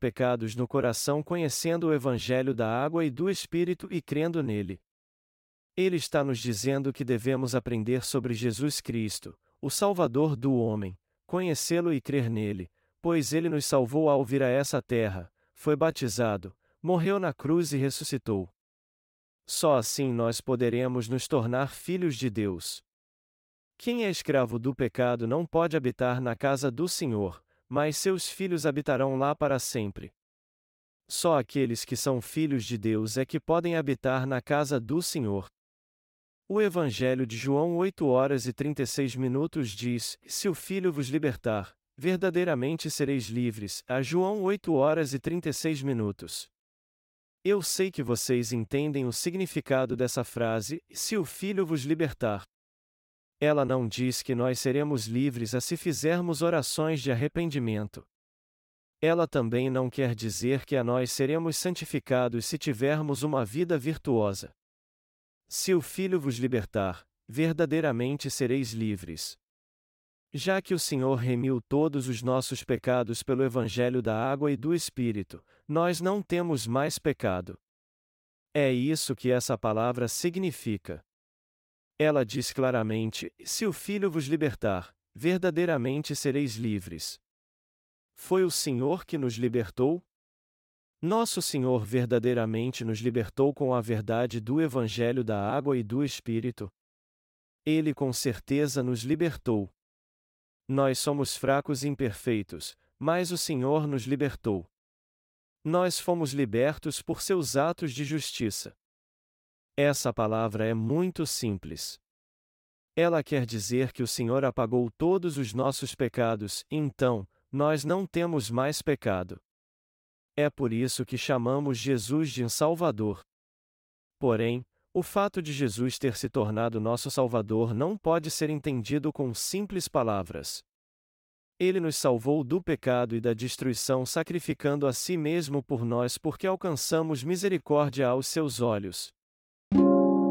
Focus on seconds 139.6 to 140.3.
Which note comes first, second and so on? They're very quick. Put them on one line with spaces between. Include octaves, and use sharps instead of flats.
G3 C#4 F4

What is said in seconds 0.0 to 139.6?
pecados no coração conhecendo o Evangelho da água e do Espírito e crendo nele. Ele está nos dizendo que devemos aprender sobre Jesus Cristo, o Salvador do homem, conhecê-lo e crer nele, pois ele nos salvou ao vir a essa terra, foi batizado, morreu na cruz e ressuscitou. Só assim nós poderemos nos tornar filhos de Deus. Quem é escravo do pecado não pode habitar na casa do Senhor, mas seus filhos habitarão lá para sempre. Só aqueles que são filhos de Deus é que podem habitar na casa do Senhor. O Evangelho de João 8 horas e 36 minutos diz: Se o Filho vos libertar, verdadeiramente sereis livres. A João 8 horas e 36 minutos. Eu sei que vocês entendem o significado dessa frase, se o Filho vos libertar. Ela não diz que nós seremos livres a se fizermos orações de arrependimento. Ela também não quer dizer que a nós seremos santificados se tivermos uma vida virtuosa. Se o Filho vos libertar, verdadeiramente sereis livres. Já que o Senhor remiu todos os nossos pecados pelo Evangelho da água e do Espírito, nós não temos mais pecado. É isso que essa palavra significa. Ela diz claramente: Se o Filho vos libertar, verdadeiramente sereis livres. Foi o Senhor que nos libertou? Nosso Senhor verdadeiramente nos libertou com a verdade do Evangelho da água e do Espírito. Ele com certeza nos libertou. Nós somos fracos e imperfeitos, mas o Senhor nos libertou. Nós fomos libertos por seus atos de justiça. Essa palavra é muito simples. Ela quer dizer que o Senhor apagou todos os nossos pecados, então, nós não temos mais pecado. É por isso que chamamos Jesus de Salvador. Porém, o fato de Jesus ter se tornado nosso Salvador não pode ser entendido com simples palavras. Ele nos salvou do pecado e da destruição sacrificando a si mesmo por nós porque alcançamos misericórdia aos seus olhos.